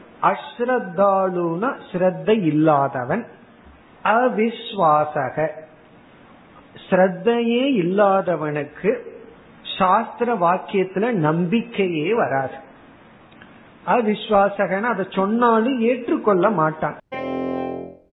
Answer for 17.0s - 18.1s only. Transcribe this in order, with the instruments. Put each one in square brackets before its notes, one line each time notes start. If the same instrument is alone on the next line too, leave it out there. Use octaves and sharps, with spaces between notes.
[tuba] F1 [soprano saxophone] C4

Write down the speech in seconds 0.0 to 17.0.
அஸ்ரத்தாலுன ஸ்ரத்தை இல்லாதவன். அவிஸ்வாசக. ஸ்ரத்தையே இல்லாதவனுக்கு சாஸ்திர வாக்கியத்துல நம்பிக்கையே வராது. அவிஸ்வாசகன் அதை சொன்னாலும் ஏற்றுக்கொள்ள மாட்டான்.